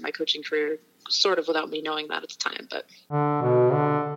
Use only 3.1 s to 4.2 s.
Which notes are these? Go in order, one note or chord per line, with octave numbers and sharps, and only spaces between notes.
D3
B2
D3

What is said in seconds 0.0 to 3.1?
of my coaching career sort of without me knowing that at the time, but